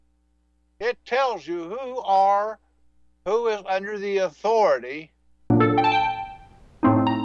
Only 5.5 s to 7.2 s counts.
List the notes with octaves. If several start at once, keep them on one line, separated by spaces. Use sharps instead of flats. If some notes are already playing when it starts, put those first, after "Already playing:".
Already playing: A#2 F#3 A#3 D4
A4
G5
A5
G5
A2 A3 C4 D#4
A#5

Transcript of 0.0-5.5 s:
it tells you who are who is under the authority